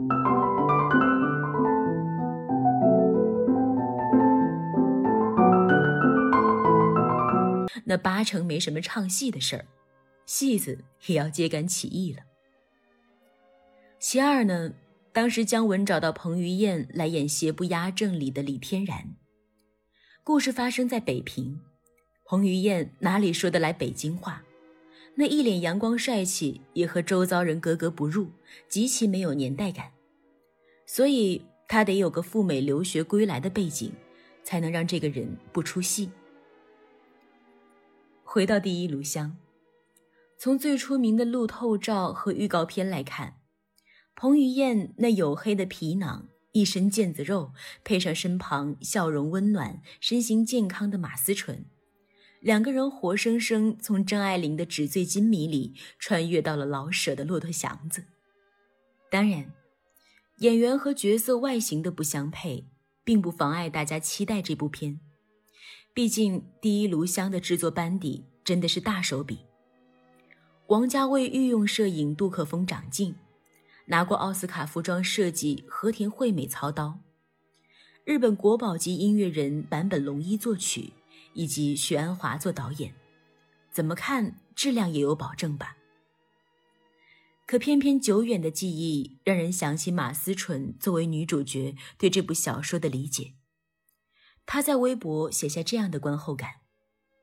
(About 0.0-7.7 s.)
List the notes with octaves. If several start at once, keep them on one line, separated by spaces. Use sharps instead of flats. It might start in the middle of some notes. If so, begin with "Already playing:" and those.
Already playing: C3
E6
G3 B3 C6
B5
D3 B5
D6
C6
G3 C4 F#6
E6
D3 D6
C6
A3 C4 B5
A5
E3
B3
C3 G5
F#5
F#3 A3 C4 E5
A4
A2 B4
B4
G3 C4
G5
B2 A5
A5
A3 C4
A5
E3
G3 C4
A2 A5
C6
F#3 B3 D6
E6
D3 F#6
F#6
A3 C4 E6
D6
A2 C6
C6
E3 A3 B5
C6
B2 E6
C6
D6
F#3 B3 E6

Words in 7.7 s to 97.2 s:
那八成没什么唱戏的事儿，戏子也要揭竿起义了。其二呢，当时姜文找到彭于晏来演《邪不压正》里的李天然，故事发生在北平，彭于晏哪里说得来北京话，那一脸阳光帅气，也和周遭人格格不入，极其没有年代感，所以他得有个赴美留学归来的背景。才能让这个人不出戏。回到第一炉香，从最出名的路透照和预告片来看，彭于晏那黝黑的皮囊，一身腱子肉，配上身旁笑容温暖、身形健康的马思纯，两个人活生生从张爱玲的纸醉金迷里穿越到了老舍的骆驼祥子。当然，演员和角色外形的不相配，并不妨碍大家期待这部片。毕竟，《第一炉香》的制作班底真的是大手笔。王家卫御用摄影杜可风掌镜，拿过奥斯卡服装设计和田惠美操刀，日本国宝级音乐人坂本龙一作曲，以及许鞍华做导演，怎么看质量也有保证吧？可偏偏久远的记忆让人想起马思纯作为女主角对这部小说的理解。他在微博写下这样的观后感：